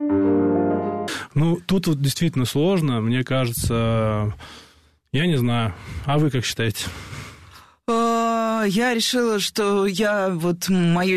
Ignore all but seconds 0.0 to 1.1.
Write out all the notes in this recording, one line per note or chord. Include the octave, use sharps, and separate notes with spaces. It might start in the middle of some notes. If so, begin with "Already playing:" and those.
Already playing: D4
G2
A#3
F3
F4
G#3
G#4